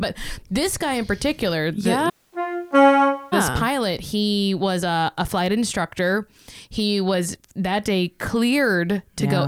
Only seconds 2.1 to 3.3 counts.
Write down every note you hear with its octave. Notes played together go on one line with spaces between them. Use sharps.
F4
C#4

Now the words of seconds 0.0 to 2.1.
But this guy in particular, the, Yeah.